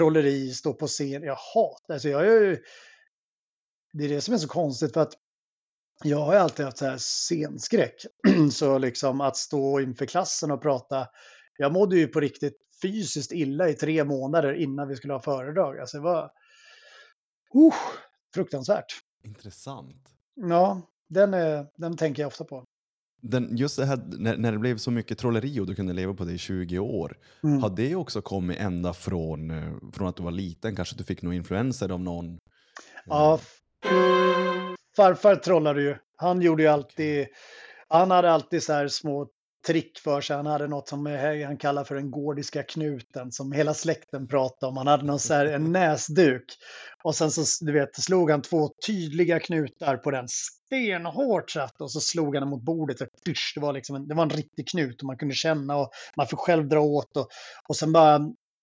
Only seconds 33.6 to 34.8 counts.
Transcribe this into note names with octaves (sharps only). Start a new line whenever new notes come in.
F#3 C5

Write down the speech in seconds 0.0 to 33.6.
Trolleri, stå på scen, jag hatar, alltså jag är ju, det är det som är så konstigt för att jag har alltid haft så här scenskräck. Så liksom att stå inför klassen och prata. Jag mådde ju på riktigt fysiskt illa i tre månader innan vi skulle ha föredrag. Alltså det var uh, fruktansvärt. Intressant. Ja, den, är, den tänker jag ofta på. Den, just det här när, när det blev så mycket trolleri och du kunde leva på det i 20 år. Mm. Har det också kommit ända från, eh, från att du var liten? Kanske att du fick några influenser av någon? Ja,